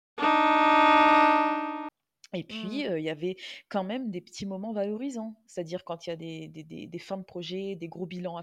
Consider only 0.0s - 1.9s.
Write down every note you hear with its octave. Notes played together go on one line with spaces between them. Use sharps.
D4 D#4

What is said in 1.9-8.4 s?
Et puis, mmh. euh, il y avait quand même des petits moments valorisants. C'est-à-dire quand il y a des, des, des, fins de projet, des gros bilans à